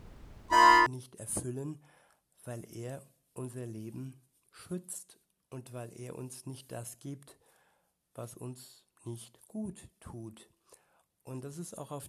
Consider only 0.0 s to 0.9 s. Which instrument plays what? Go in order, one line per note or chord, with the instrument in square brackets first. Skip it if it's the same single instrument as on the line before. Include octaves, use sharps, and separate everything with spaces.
[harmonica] A#3 B5 C6 [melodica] D#4 F4